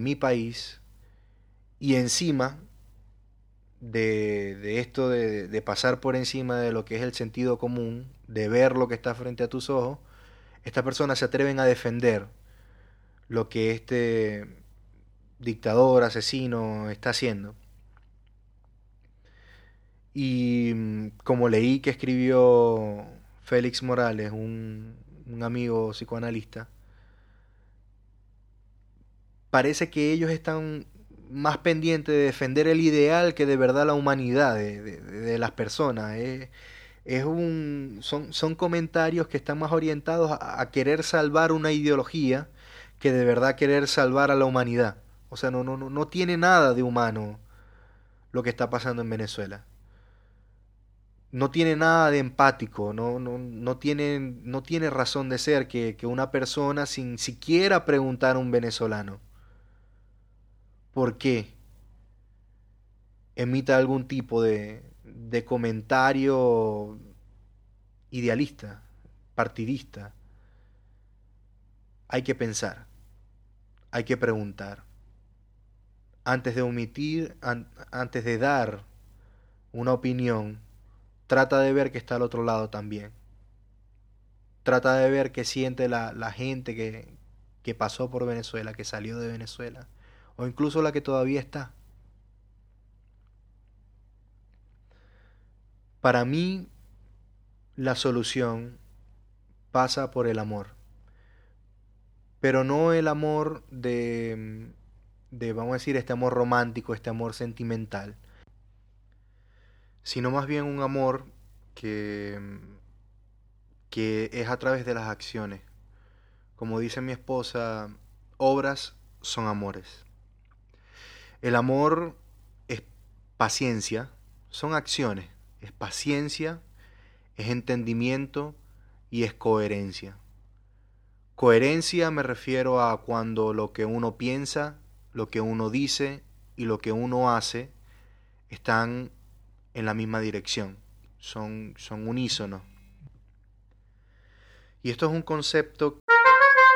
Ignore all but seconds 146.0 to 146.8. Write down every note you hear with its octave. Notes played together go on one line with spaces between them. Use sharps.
A#4
C5
C#5
C5